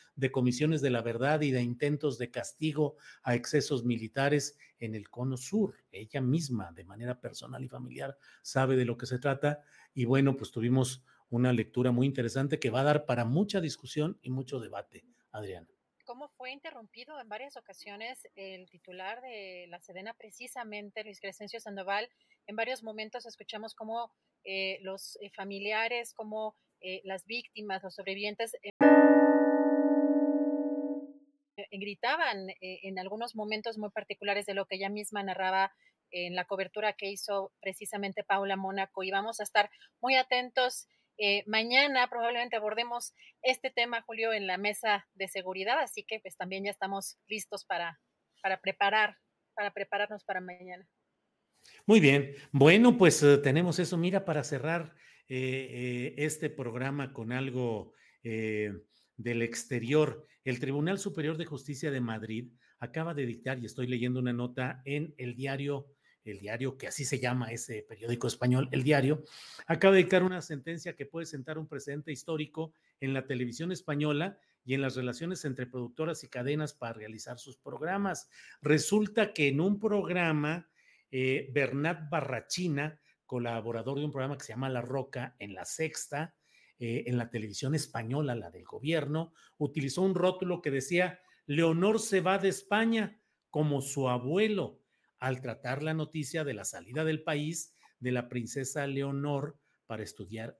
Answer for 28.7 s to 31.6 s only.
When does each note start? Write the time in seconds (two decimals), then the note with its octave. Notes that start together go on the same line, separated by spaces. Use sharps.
28.81 C#4 D4 B4 D5 D#5